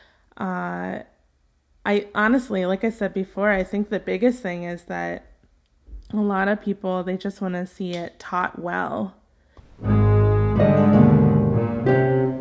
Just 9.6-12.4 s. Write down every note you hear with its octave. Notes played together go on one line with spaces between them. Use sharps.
G#1 G#3
G#2 D3 G3 G#3 D#5
D#2 B2
A#2
C3 C#4 G4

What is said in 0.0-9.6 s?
Uh, I honestly, like I said before, I think the biggest thing is that a lot of people they just want to see it taught well.